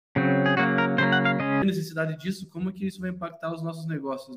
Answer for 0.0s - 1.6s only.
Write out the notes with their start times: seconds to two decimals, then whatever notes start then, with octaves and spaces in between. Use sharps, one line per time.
0.16 C#3 F#3 C4
0.46 G#4
0.57 C#3 F#3 A#3 F#4
0.78 A#4
0.98 C#3 F#3 A#3 C5
1.12 F#5
1.25 F5
1.40 C#3 G#3 C#4 D#5